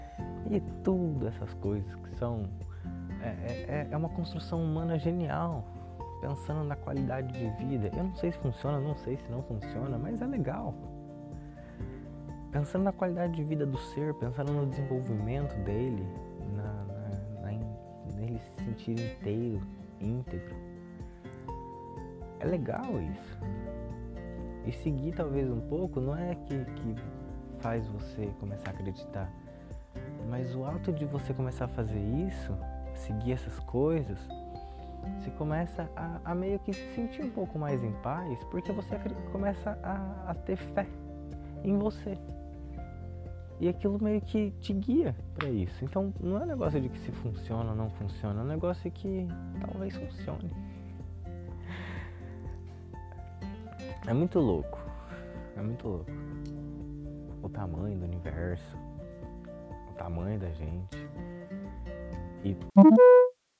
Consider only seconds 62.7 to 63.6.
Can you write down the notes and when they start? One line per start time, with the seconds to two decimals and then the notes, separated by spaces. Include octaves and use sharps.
62.77 G3
62.84 D#4
62.90 A3
62.97 B4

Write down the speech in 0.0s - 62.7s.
E tudo essas coisas que são. É, é, é uma construção humana genial, pensando na qualidade de vida. Eu não sei se funciona, não sei se não funciona, mas é legal. Pensando na qualidade de vida do ser, pensando no desenvolvimento dele, na, na, na, nele se sentir inteiro, íntegro. É legal isso. E seguir talvez um pouco não é que, que faz você começar a acreditar, mas o ato de você começar a fazer isso, seguir essas coisas, você começa a, a meio que se sentir um pouco mais em paz, porque você começa a, a ter fé em você. E aquilo meio que te guia para isso. Então não é um negócio de que se funciona ou não funciona, é um negócio que talvez funcione. É muito louco. É muito louco. O tamanho do universo, o tamanho da gente e